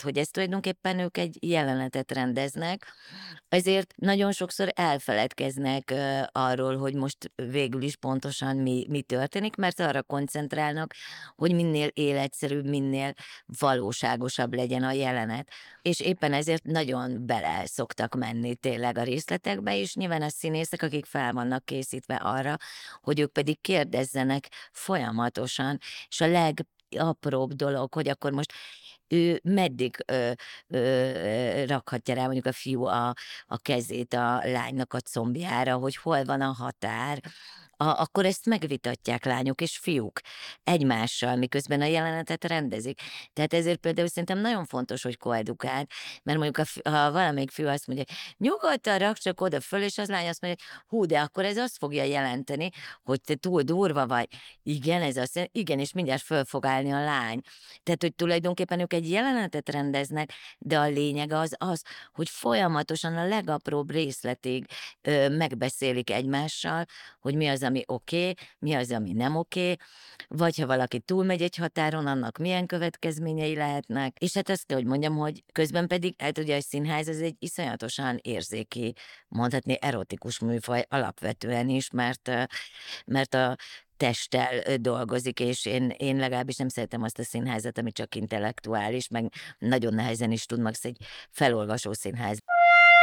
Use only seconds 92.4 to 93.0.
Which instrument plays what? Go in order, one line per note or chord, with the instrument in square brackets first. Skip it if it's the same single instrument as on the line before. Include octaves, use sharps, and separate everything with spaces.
[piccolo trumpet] F5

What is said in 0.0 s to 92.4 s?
hogy ezt tulajdonképpen ők egy jelenetet rendeznek, ezért nagyon sokszor elfeledkeznek arról, hogy most végül is pontosan mi, mi történik, mert arra koncentrálnak, hogy minél életszerűbb, minél valóságosabb legyen a jelenet. És éppen ezért nagyon bele szoktak menni tényleg a részletekbe, és nyilván a színészek, akik fel vannak készítve arra, hogy ők pedig kérdezzenek folyamatosan, és a leg apróbb dolog, hogy akkor most ő meddig ö, ö, rakhatja rá mondjuk a fiú a, a kezét a lánynak a combjára, hogy hol van a határ, a, akkor ezt megvitatják lányok és fiúk egymással, miközben a jelenetet rendezik. Tehát ezért például szerintem nagyon fontos, hogy koedukált, mert mondjuk a, ha valamelyik fiú azt mondja, nyugodtan rak csak oda föl, és az lány azt mondja, hú, de akkor ez azt fogja jelenteni, hogy te túl durva vagy. Igen, ez azt igen, és mindjárt föl fog állni a lány. Tehát, hogy tulajdonképpen ők egy jelenetet rendeznek, de a lényeg az az, hogy folyamatosan a legapróbb részletig ö, megbeszélik egymással, hogy mi az, ami oké, okay, mi az, ami nem oké, okay, vagy ha valaki túlmegy egy határon, annak milyen következményei lehetnek. És hát azt kell, hogy mondjam, hogy közben pedig, hát ugye a színház az egy iszonyatosan érzéki, mondhatni erotikus műfaj alapvetően is, mert, mert a testtel dolgozik, és én, én legalábbis nem szeretem azt a színházat, ami csak intellektuális, meg nagyon nehezen is tud, max. egy felolvasó színház